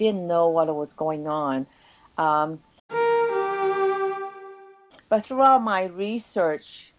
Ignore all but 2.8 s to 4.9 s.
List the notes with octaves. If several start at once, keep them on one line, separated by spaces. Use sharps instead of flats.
A#4
G4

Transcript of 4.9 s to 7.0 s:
but throughout my research,